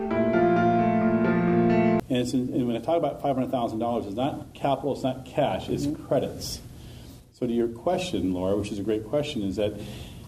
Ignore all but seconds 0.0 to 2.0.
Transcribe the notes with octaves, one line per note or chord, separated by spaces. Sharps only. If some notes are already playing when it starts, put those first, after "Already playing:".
Already playing: A3 G4
A#2 E4
F3 F4
A#2 F4
A3
A#2
F3
A#2
A3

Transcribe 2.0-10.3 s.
And, and when I talk about $500,000, it's not capital, it's not cash, it's credits. So, to your question, Laura, which is a great question, is that